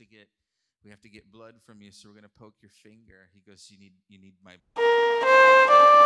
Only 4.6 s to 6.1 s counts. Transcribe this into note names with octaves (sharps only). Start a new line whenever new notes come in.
A#4
C5
D5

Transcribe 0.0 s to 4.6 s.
get we have to get blood from you so we're going to poke your finger he goes you need you need my